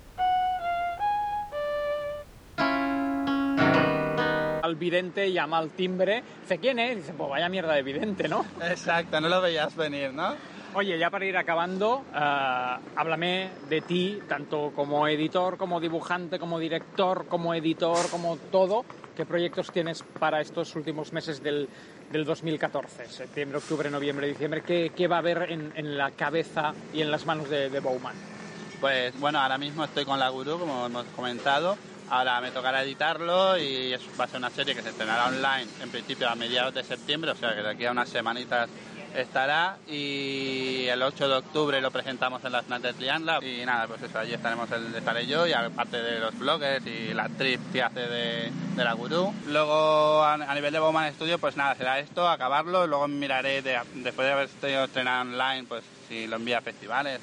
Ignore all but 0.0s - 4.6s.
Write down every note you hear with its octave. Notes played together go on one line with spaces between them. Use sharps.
F#5
F5
G#5
D5
C#4 E4 F4
C#4
G#2 C3 D#3 F#3
G3 B3 F#4
B3 D#4